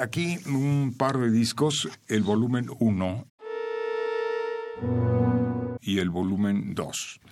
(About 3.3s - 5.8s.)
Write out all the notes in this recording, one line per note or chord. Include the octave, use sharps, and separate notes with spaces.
A4 A#4
F#2 A#2 B3